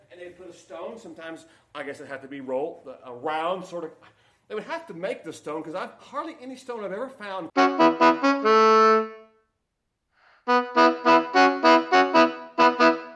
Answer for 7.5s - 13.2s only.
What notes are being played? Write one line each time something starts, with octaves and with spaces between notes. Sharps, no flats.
C#4 F#4
B3 E4
B3 E4
C#4
A3
B3
B3 E4
B3 E4
C#4 F#4
B3 E4
C#4 F#4
B3 E4
B3 E4
B3 E4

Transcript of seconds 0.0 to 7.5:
And they'd put a stone. Sometimes, I guess it had to be rolled, a round sort of they would have to make the stone because I've hardly any stone I've ever found